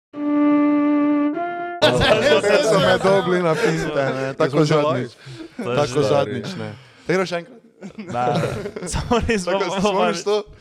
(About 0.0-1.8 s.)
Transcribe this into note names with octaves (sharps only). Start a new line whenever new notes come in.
D4
F4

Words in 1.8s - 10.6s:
Ja, Jaz so me dobili na pinte, ne, tako zadnjič. Je Tako zadnjič, ne. Tako še enkrat. Ne, samo res Tako, bomo- se spomniš to?